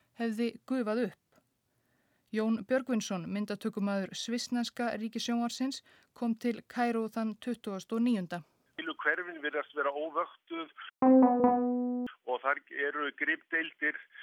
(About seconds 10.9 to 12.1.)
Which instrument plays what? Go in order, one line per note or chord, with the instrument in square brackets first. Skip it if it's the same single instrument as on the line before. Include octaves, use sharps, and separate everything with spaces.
[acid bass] C4
B3
B3